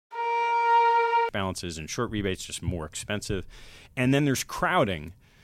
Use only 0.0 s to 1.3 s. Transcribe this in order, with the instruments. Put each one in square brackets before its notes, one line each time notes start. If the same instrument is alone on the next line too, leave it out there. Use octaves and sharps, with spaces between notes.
[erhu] A#4